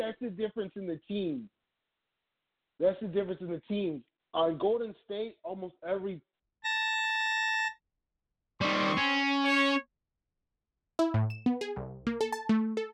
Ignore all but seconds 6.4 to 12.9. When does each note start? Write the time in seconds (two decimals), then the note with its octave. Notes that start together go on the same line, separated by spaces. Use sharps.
6.64 A5 A#6
8.61 D#3 G3 C4 C6 C#6
8.97 C#4
9.45 C#5
10.99 E4
11.14 A2
11.30 E7
11.46 B3
11.61 G#4
11.76 C2
12.07 A#3
12.21 A4
12.32 A5
12.49 A3
12.77 A4